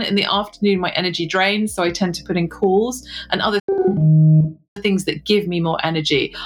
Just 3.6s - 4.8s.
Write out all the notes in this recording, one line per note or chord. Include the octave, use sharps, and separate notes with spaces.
G4
F#4
G3
D#3